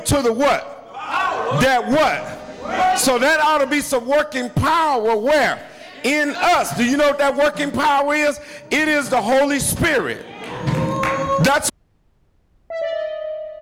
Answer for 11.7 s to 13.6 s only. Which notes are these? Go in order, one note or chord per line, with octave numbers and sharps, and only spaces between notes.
E5
D5
D#5